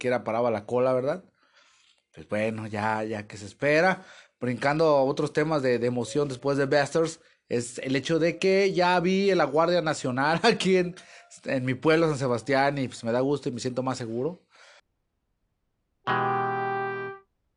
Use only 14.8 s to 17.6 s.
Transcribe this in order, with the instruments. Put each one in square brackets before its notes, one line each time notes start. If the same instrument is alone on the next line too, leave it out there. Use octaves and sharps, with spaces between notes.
[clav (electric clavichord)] B2 E3 G#3 [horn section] G4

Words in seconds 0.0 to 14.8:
quiera paraba la cola, ¿verdad? pues bueno, ya, ya que se espera. Brincando a otros temas de, emoción después de Basters, es el hecho de que ya vi la Guardia Nacional aquí en, en mi pueblo, San Sebastián, y pues me da gusto y me siento más seguro.